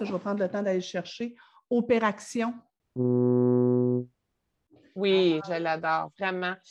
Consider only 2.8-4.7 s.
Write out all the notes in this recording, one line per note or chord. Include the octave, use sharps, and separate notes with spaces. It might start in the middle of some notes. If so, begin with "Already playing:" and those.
B2